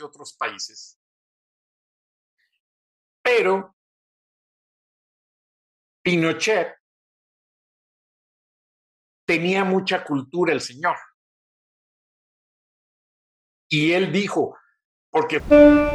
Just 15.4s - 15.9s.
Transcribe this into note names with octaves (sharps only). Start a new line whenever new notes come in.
D4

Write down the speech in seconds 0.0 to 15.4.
otros países. Pero Pinochet tenía mucha cultura el señor. Y él dijo, porque